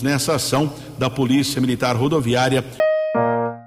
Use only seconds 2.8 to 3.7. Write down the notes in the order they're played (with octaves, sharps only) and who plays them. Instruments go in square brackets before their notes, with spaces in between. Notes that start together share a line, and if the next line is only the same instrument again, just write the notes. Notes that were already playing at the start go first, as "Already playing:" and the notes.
Already playing: [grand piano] D#5
A#2 A#3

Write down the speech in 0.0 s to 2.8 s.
nessa ação da Polícia Militar Rodoviária